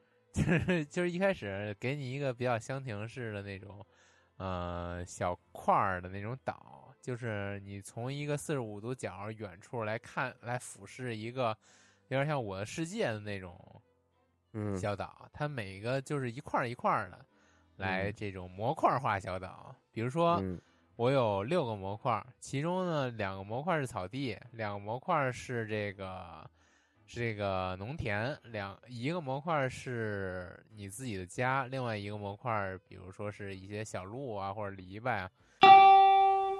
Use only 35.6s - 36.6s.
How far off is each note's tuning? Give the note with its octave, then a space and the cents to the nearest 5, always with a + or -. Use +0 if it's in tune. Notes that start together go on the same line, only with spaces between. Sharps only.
G4 -15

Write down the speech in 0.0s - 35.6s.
就是就是一开始给你一个比较箱庭式的那种呃小块儿的那种岛，就是你从一个四十五度角远处来看，来俯视一个有点像我的世界的那种嗯，小岛，它每个就是一块儿一块儿的来嗯。这种模块化小岛。比如说，嗯我有六个模块，其中呢两个模块是草地，两个模块是这个是这个农田两一个模块是你自己的家，另外一个模块，比如说是一些小路啊，或者篱笆啊，